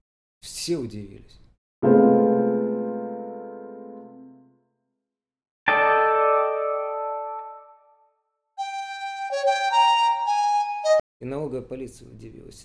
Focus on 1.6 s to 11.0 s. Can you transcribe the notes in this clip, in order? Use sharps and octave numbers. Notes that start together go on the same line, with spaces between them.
C3 G#3 A3 B3 F4 C5
A4 D5 D#5 G5 A5
G5
C#5
G5
A#5
G#5
D#5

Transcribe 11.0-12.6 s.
И налоговая полиция удивилась.